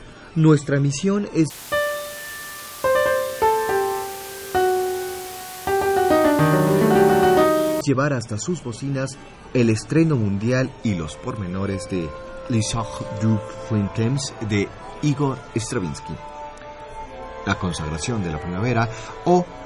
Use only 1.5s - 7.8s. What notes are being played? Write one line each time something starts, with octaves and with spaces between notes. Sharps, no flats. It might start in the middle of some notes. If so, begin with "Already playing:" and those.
D5
C5
D5
C5
A4
G4
F#4
G4
G4
F#4
D#4
D4
D#3
F#3
G3
A3
F#4
G4
F#4
F#4
D#4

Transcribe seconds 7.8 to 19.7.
llevar hasta sus bocinas el estreno mundial y los pormenores de Les Arts du Printemps de Igor Stravinsky la consagración de la primavera o